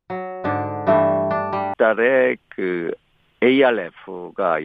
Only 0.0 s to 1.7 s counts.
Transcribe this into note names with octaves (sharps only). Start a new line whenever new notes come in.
F#3
G#2 D3 D4
G2 E3 G3 A3
D4
G3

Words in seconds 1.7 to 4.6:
달에 그 ARF가